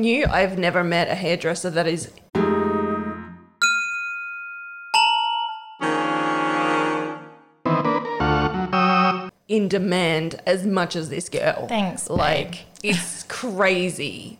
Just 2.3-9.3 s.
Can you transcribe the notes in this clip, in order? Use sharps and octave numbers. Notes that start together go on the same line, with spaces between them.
F2 G#3 A3 D#4 G4 G#4
F6 D#7
A5 A#5 F#7
D#3 F3 A#3 C#4 D4 G#4
D#3 E3 B3 C4
A#3 D4 B4
A#4
D2 A3 F4 F#5 C#6
F#3
F#3 C#5 G5 D#6 E6